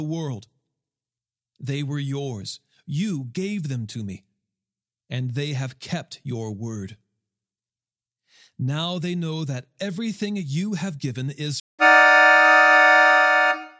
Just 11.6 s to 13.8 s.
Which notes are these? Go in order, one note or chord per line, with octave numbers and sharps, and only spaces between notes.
D#4 D5 F#5 D#6 F6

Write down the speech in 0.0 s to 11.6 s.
world. They were yours. You gave them to me, and they have kept your word. Now they know that everything you have given is